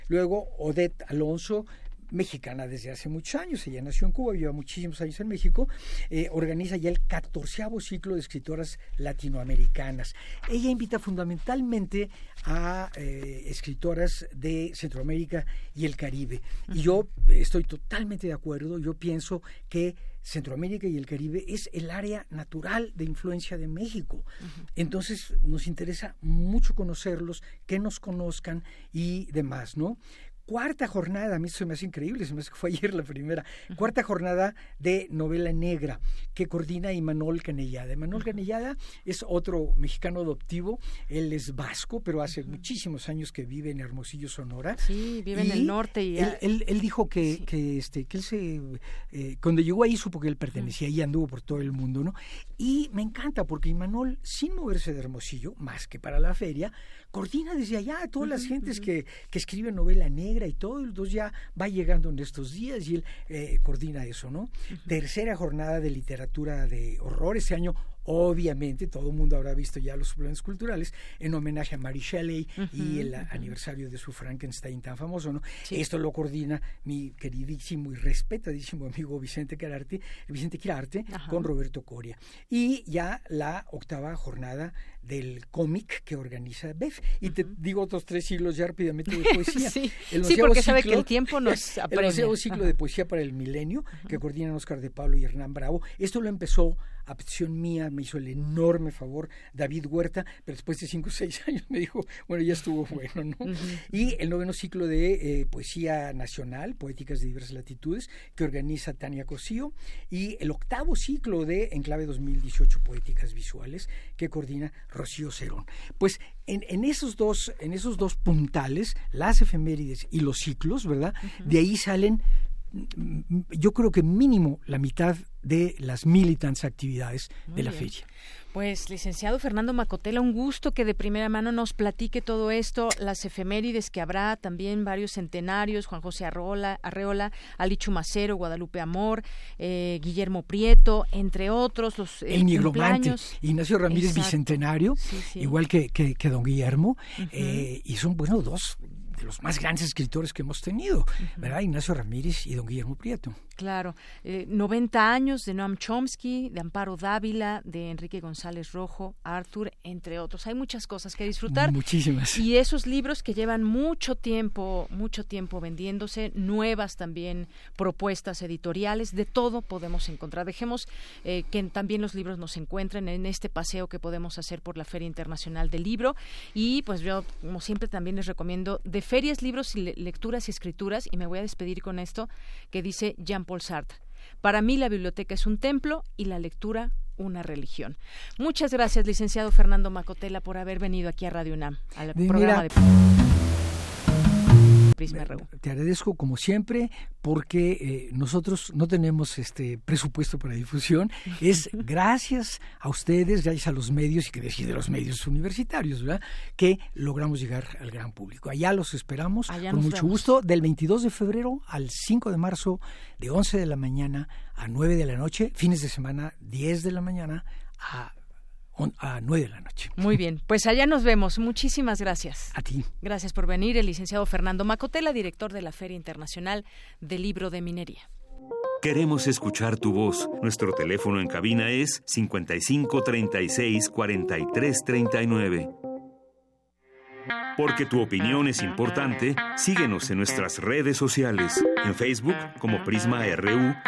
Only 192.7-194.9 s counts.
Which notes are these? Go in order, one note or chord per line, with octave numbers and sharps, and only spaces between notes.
F#2
C2 B3
E2
D#3
G#3
A#2 D3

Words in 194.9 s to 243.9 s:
Prisma RU. Te agradezco como siempre, porque eh, nosotros no tenemos este presupuesto para difusión. Es gracias a ustedes, gracias a los medios y que decir de los medios universitarios, ¿verdad? Que logramos llegar al gran público. Allá los esperamos con mucho gusto, del 22 de febrero al 5 de marzo, de 11 de la mañana a 9 de la noche, fines de semana 10 de la mañana a a 9 de la noche. Muy bien, pues allá nos vemos. Muchísimas gracias. A ti. Gracias por venir, el licenciado Fernando Macotela, director de la Feria Internacional del Libro de Minería. Queremos escuchar tu voz. Nuestro teléfono en cabina es 55 36 43 39. Porque tu opinión es importante, síguenos en nuestras redes sociales, en Facebook como Prisma RU